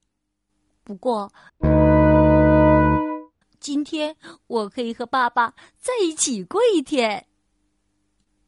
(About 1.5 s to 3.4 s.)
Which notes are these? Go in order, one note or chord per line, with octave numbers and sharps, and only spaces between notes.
D2 D#4 B4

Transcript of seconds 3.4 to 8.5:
今天我可以和爸爸在一起过一天。